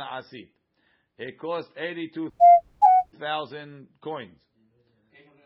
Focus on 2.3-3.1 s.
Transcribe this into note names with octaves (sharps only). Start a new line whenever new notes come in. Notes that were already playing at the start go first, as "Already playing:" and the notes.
F5
G#5
F#5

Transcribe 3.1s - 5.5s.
thousand coins.